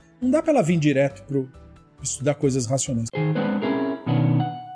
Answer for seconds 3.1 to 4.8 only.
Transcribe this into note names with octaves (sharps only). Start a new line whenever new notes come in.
D#3 G#4 C5
G#3 B3 C4 D4 B4 C5
C4 C#4 E4 G#4 A#4
B2 D#3 B3 C#4 D4
F#5